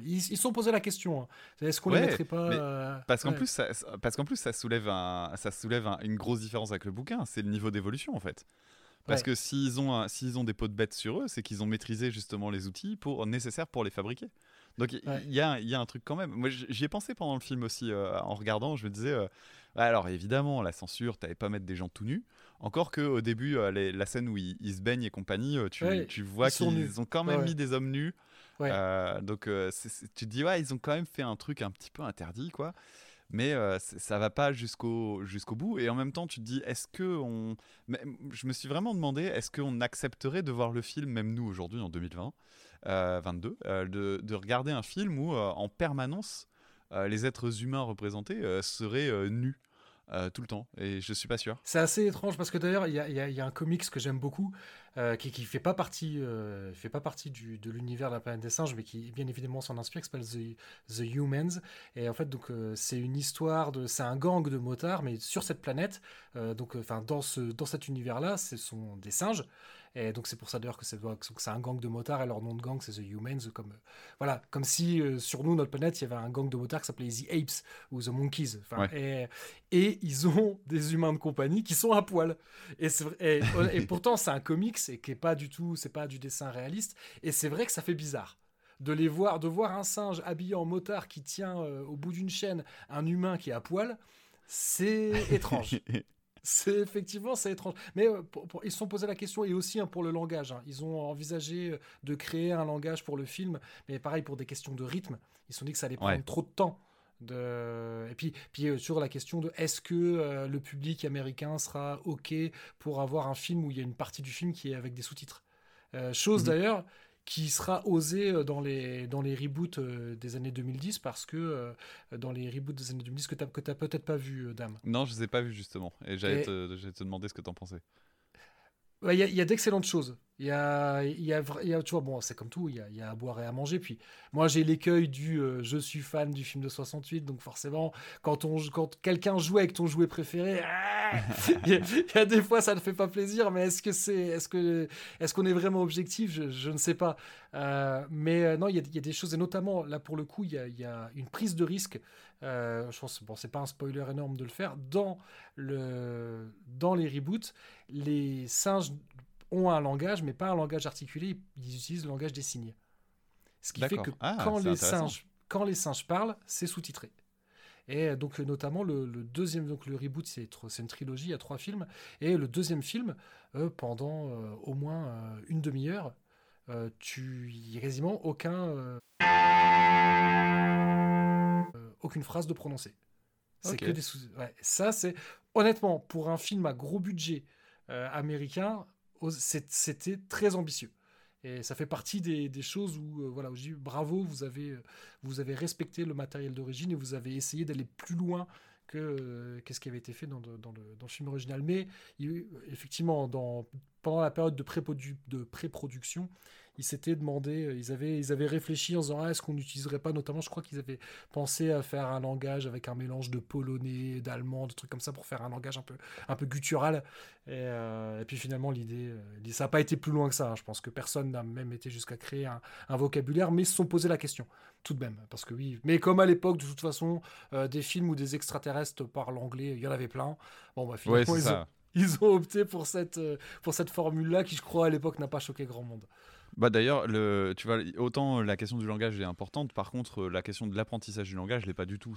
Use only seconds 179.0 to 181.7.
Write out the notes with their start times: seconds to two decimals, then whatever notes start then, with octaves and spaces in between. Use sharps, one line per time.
179.21 F3 A4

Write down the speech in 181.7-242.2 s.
aucune phrase de prononcer. C'est que des sous. ouais, ça, c'est honnêtement pour un film à gros budget américain, c'était très ambitieux. Et ça fait partie des, des choses où, euh, voilà, où je dis bravo, vous avez, euh, vous avez respecté le matériel d'origine et vous avez essayé d'aller plus loin que euh, qu'est-ce qui avait été fait dans, dans le, dans le film original. Mais effectivement, dans, pendant la période de, pré-produ- de pré-production, ils s'étaient demandé, euh, ils avaient, ils avaient réfléchi en se disant ah, est-ce qu'on n'utiliserait pas, notamment, je crois qu'ils avaient pensé à faire un langage avec un mélange de polonais, d'allemand, de trucs comme ça pour faire un langage un peu, un peu guttural. Et, euh, et puis finalement, l'idée, euh, ça n'a pas été plus loin que ça. hein. Je pense que personne n'a même été jusqu'à créer un, un vocabulaire, mais ils se sont posé la question tout de même. Parce que oui, mais comme à l'époque, de toute façon, euh, des films où des extraterrestres parlent anglais, il y en avait plein. Bon, bah finalement, Ouais, ils, ont. Ils ont opté pour cette, euh, pour cette formule-là qui, je crois, à l'époque, n'a pas choqué grand monde. Bah d'ailleurs, le, tu vois, autant la question du langage est importante, par contre, euh, la question de l'apprentissage du langage l'est pas du tout.